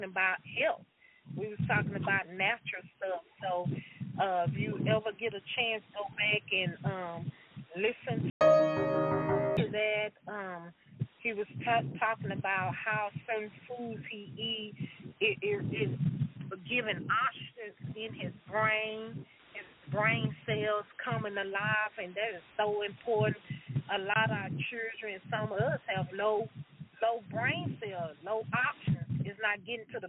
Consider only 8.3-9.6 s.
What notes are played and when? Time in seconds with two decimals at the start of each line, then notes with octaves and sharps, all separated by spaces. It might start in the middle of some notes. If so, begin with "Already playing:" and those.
8.41 D#3 C#5 D#5
8.59 D#3
8.76 C2
8.94 D#3
9.11 C2
9.29 C2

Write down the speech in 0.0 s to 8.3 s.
about health. We was talking about natural stuff. So uh, if you ever get a chance, go back and um, listen